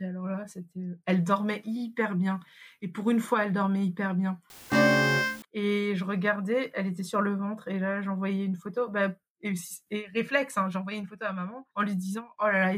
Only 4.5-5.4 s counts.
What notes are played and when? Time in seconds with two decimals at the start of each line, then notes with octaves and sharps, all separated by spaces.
4.72 C#3 A3 C4 D4 F#4 C5 D5 D6